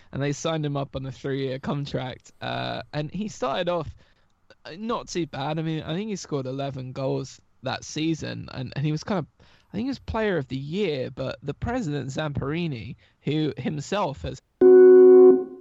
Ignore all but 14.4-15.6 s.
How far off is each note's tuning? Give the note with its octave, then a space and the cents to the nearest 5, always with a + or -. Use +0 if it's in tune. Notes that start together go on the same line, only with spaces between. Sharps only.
C4 +0 F#4 +0